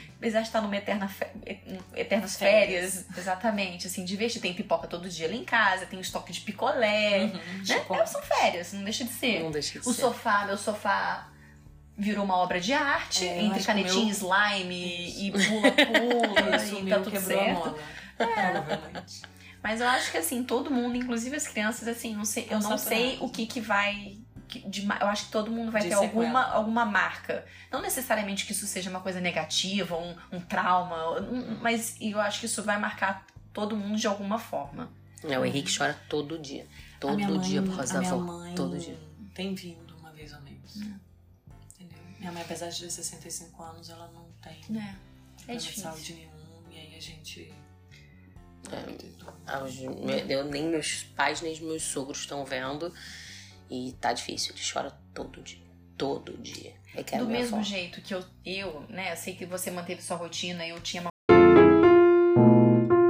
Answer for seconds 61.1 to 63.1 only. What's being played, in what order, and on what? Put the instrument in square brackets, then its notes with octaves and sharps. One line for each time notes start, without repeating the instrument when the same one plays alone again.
[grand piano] F2 D3 G#3 C4 [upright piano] F4 A4
[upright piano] E4 G#4
F4
[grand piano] B2 A3 E4
[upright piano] F4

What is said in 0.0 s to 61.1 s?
apesar de estar numa eterna fe- eternas Férias. férias. Exatamente. Assim, divertir. Tem pipoca todo dia lá em casa. Tem estoque de picolé. Uhum, Né? É, são férias, não deixa de ser. Não deixa de O ser. sofá, meu sofá virou uma obra de arte, É, entre canetinha, meu- slime e pula-pula e tá tudo certo. mola. Provavelmente. Mas eu acho que assim, todo mundo, inclusive as crianças, assim, não sei, eu Não sei o que que vai. de eu acho que todo mundo vai De ter sequela. alguma, alguma marca. Não necessariamente que isso seja uma coisa negativa, um, um trauma, um- mas eu acho que isso vai marcar todo mundo de alguma forma. É, o Henrique chora todo dia. A Todo minha mãe- dia por causa a da minha avó. mãe Todo dia. Tem vindo uma vez ao mês. Hum. Entendeu? Minha mãe, apesar de ter 65 anos, ela não tem Né? É problema de saúde nenhum. E aí a gente. Me- Eu, nem meus pais, nem meus sogros estão vendo. E tá difícil. Ele chora todo dia. Todo dia. Eu quero Do mesmo avó. jeito que eu, eu, né, eu sei que você manteve sua rotina, eu tinha uma